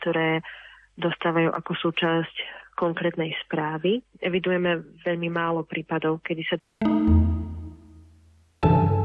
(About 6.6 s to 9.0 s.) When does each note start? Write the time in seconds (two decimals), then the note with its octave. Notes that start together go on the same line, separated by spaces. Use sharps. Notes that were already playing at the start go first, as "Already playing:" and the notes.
6.81 A3 D#4
7.07 E2
8.63 G2 C#3 E3 A4 G#5 A5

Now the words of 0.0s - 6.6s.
ktoré dostávajú ako súčasť konkrétnej správy. Evidujeme veľmi málo prípadov, kedy sa